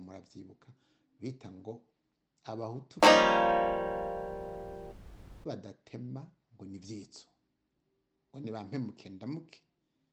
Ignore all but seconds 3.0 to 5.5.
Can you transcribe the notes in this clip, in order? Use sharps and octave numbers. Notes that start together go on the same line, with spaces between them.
F3 G3 A#3 C#4 D#4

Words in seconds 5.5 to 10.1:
badatema ngo ni vyitso ngo ni bampemuke ndamuke.